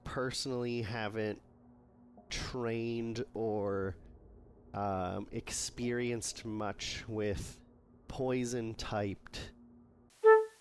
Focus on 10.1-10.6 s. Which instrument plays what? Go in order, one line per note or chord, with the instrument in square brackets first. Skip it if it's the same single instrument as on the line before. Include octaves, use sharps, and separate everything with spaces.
[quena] A4